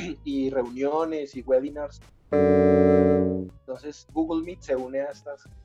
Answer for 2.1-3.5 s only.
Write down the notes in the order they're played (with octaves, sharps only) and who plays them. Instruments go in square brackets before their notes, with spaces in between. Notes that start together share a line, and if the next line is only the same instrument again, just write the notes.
[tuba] F#2 [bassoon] D3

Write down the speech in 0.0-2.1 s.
y reuniones y webinars.